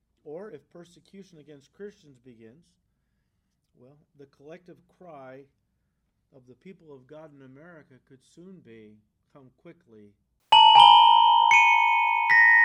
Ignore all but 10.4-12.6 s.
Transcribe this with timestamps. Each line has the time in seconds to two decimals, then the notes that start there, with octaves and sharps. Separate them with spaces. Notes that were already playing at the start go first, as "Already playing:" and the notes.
10.52 A5 A#5 F#7
10.75 G#5 A#5 B5 G7
11.51 C#7 D#7
12.30 A#6 B6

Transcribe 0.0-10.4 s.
or if persecution against Christians begins, well, the collective cry of the people of God in America could soon be, Come quickly,